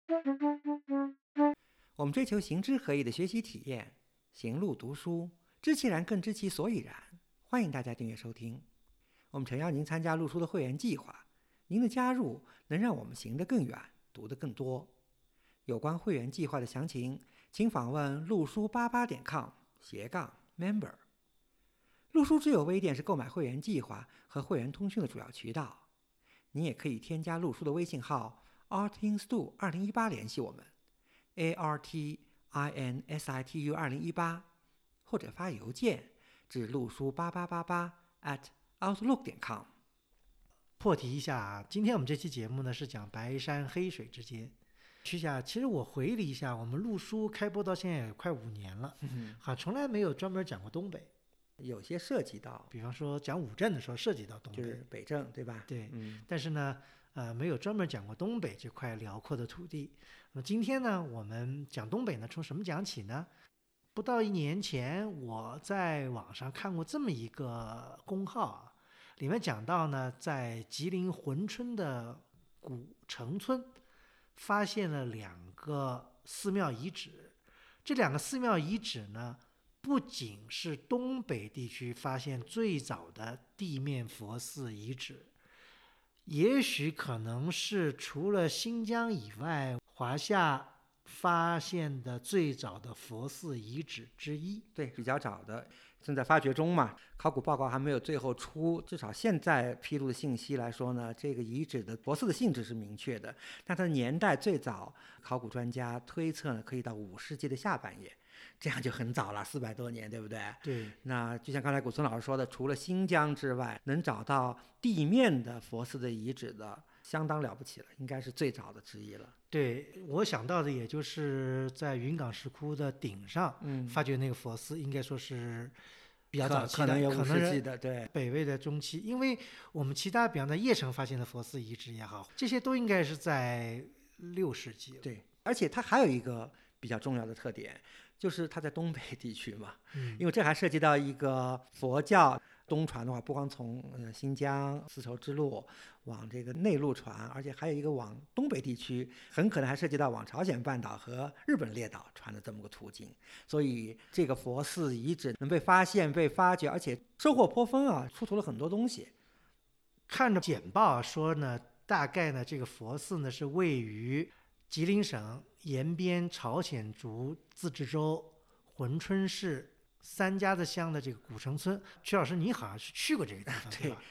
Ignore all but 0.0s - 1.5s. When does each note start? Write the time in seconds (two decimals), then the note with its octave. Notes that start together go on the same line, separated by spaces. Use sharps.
0.09 E4
0.25 C#4
0.40 D4
0.65 D4
0.88 C#4
1.37 D4